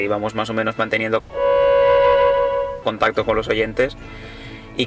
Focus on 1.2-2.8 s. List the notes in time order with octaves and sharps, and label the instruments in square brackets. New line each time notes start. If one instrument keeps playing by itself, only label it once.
[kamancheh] B4 C#5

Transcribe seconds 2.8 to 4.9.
contacto con los oyentes. Y